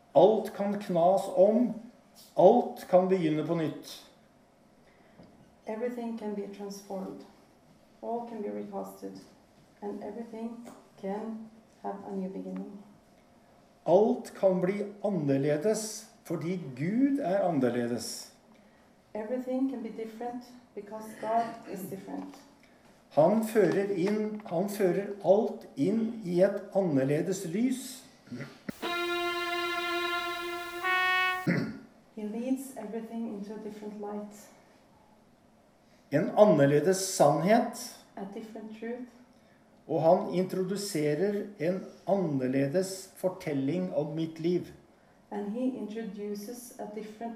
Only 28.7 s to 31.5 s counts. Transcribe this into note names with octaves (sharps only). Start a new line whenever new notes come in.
F4 F5
F#4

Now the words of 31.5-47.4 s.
He leads everything into a different light, En annerledes sannhet. a different truth, Og han introduserer en annerledes fortelling om mitt liv.